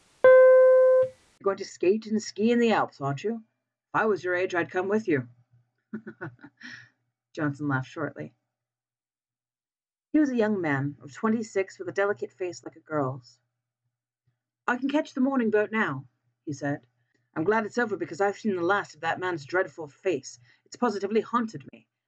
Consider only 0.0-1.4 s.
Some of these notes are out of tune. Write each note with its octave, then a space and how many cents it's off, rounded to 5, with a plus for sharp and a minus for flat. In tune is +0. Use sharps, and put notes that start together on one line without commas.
C5 -25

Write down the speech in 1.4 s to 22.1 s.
You're going to skate and ski in the Alps, aren't you? If I was your age, I'd come with you. Johnson laughed shortly. He was a young man of twenty six with a delicate face like a girl's. I can catch the morning boat now, he said. I'm glad it's over because I've seen the last of that man's dreadful face. It's positively haunted me.